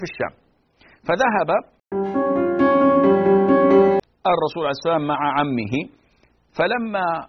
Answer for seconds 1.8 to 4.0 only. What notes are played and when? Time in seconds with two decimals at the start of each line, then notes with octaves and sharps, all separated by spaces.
1.92 G3
2.14 C#4
2.36 F4
2.59 C#4
2.81 C#4
3.03 G3
3.26 G3
3.48 C#4
3.70 G3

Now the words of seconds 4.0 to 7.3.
الرسول عليه السلام مع عمه. فلما